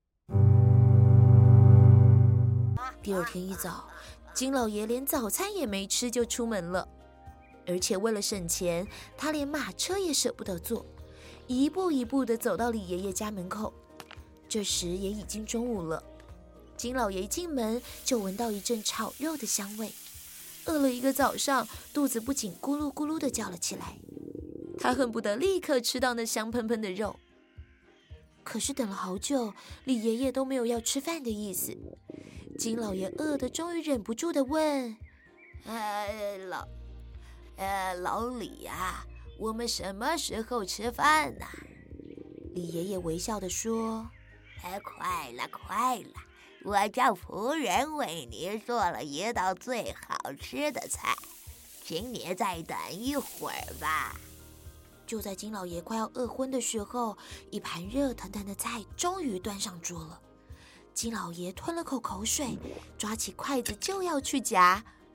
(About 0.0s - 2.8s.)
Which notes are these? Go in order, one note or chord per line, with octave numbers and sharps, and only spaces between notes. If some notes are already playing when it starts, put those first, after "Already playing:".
G2 B2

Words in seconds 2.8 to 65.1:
第二天一早，金老爷连早餐也没吃就出门了，而且为了省钱，他连马车也舍不得坐，一步一步的走到李爷爷家门口。这时也已经中午了，金老爷一进门就闻到一阵炒肉的香味。饿了一个早上，肚子不仅咕噜咕噜的叫了起来。他恨不得立刻吃到那香喷喷的肉。可是等了好久，李爷爷都没有要吃饭的意思。金老爷饿得终于忍不住的问：“哎，老，呃，老李呀，我们什么时候吃饭呢？”李爷爷微笑的说：“哎，快了，快了。”我叫仆人为你做了一道最好吃的菜，请你再等一会儿吧。就在金老爷快要饿昏的时候，一盘热腾腾的菜终于端上桌了。金老爷吞了口口水，抓起筷子就要去夹。